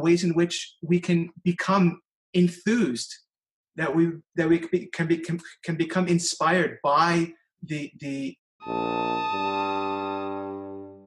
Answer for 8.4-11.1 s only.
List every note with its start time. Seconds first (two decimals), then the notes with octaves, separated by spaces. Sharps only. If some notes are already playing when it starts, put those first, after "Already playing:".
8.66 A#1 A5 D#6
9.33 G2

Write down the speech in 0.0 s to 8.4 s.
ways in which we can become enthused that we that we can be can, can become inspired by the the